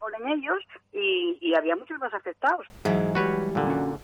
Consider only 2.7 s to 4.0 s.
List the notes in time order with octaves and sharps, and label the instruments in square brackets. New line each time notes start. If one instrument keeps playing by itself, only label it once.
[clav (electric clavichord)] G#2 [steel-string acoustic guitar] E3 F#3 [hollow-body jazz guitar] G#4 D#5 E5
[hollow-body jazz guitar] G3 G#3 G4 [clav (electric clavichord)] F#4 B4 C#5
[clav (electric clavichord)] A#2 D3
[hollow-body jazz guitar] C#4 F#4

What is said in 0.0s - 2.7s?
ponen ellos y, y había muchos más afectados,